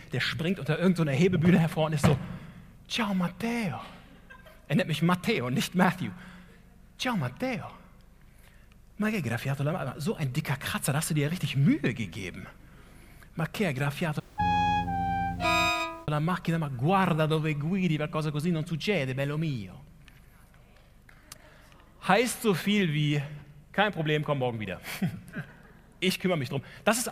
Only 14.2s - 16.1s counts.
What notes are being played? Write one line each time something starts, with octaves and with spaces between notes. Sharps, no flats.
A1 F2 G#5
G5
E4 F5 D#6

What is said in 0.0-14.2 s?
Der springt unter irgendeiner so Hebebühne hervor und ist so, Ciao Matteo. Er nennt mich Matteo, nicht Matthew. Ciao Matteo. Ma che graffiato la So ein dicker Kratzer, da hast du dir richtig Mühe gegeben. Ma che graffiato